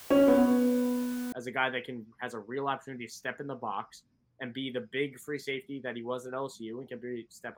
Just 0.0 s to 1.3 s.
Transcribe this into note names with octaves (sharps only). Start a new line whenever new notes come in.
C#4
B3